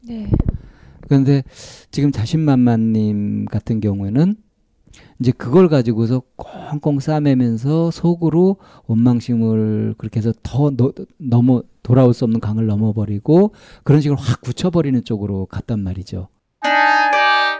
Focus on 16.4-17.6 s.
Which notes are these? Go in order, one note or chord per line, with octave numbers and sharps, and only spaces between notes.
D4 D#4 G#5
D#4 G4 D5